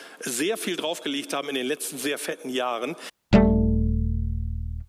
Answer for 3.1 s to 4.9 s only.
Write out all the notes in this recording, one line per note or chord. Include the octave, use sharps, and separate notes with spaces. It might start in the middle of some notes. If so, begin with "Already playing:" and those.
D#1 G3 A3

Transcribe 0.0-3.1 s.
sehr viel draufgelegt haben in den letzten sehr fetten Jahren.